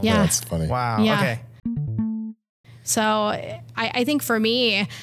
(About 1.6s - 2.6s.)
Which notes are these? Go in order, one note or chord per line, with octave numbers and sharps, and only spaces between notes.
A#3
D3
A2
A3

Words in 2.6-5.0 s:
So I, I think for me,